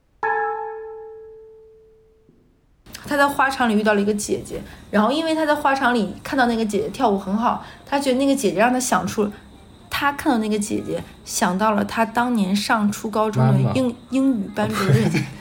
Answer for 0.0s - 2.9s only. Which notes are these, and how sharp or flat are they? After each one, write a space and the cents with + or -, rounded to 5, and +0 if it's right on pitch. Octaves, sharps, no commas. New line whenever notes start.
A4 +0 G#5 -5